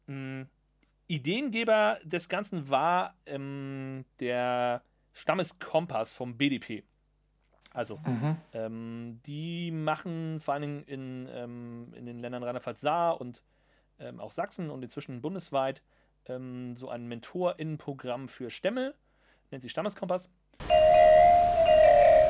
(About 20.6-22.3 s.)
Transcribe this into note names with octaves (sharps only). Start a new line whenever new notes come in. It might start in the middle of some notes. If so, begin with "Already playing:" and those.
D#5 F5
D#5 F5
E5
D#5 F5
D5 E5
C#5 D#5